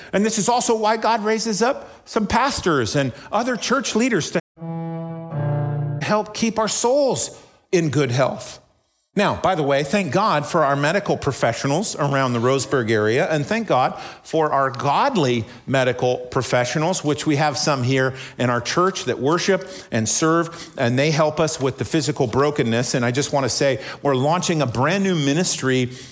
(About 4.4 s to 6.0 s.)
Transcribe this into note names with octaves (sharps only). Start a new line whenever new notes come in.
E3
A#2 D3